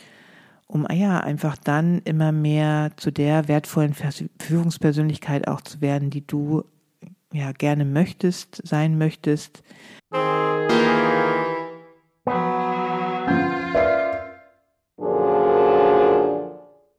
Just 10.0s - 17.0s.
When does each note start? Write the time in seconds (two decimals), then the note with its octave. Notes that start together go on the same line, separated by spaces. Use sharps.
10.14 D#3 C4 G#4
10.69 E3 A#3 F4 G4
12.27 F3 F#3 B3
13.27 F3 C#4 F4 G6
13.74 A#4 B4 D5 E5 F5 C7
15.01 F#2 A#2 D3 F3 D4 G#4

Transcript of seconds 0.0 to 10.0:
um ah ja einfach dann immer mehr zu der wertvollen Führungspersönlichkeit auch zu werden, die du ja gerne möchtest, sein möchtest,